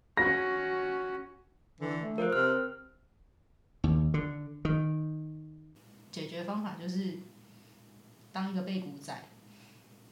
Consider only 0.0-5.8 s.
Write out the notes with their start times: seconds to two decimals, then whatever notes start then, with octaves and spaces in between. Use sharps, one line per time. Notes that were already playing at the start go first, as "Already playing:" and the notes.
0.17 C#4 F#4 A#6
1.81 D3 E3
2.02 A3
2.18 F3 A#4 C5
2.33 C3 C4 F6
3.84 D#2
4.14 D3
4.65 D#3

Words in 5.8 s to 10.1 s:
解决方法就是当一个背骨仔，